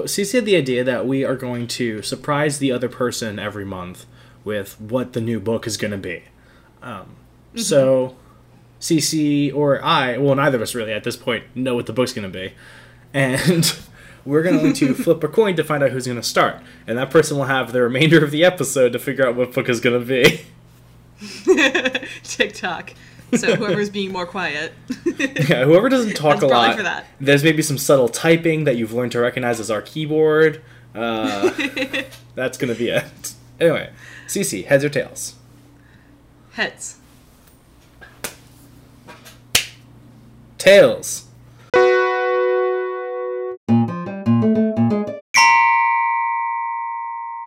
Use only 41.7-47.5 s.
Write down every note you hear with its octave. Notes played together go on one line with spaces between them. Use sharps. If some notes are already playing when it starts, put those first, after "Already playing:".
F#4 B4
A#2
F3
G3
A#2
A3
A3
A#2
G#3
D5
A#5 C6 B6 C#7 D7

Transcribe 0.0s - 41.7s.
CC had the idea that we are going to surprise the other person every month with what the new book is going to be. Um, So CC or I, well, neither of us really at this point know what the book's going to be, and we're going to flip a coin to find out who's going to start, and that person will have the remainder of the episode to figure out what book is going to be. TikTok. So whoever's being more quiet. Yeah, whoever doesn't talk a lot, for that. there's maybe some subtle typing that you've learned to recognize as our keyboard. Uh, that's gonna be it. Anyway, CC, heads or tails? Heads. Tails.